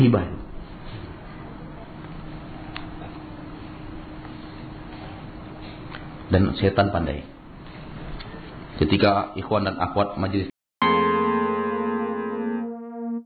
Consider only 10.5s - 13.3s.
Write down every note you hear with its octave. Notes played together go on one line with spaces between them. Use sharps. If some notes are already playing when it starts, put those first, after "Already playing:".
F2 A3 A#3 G#4 A4 C6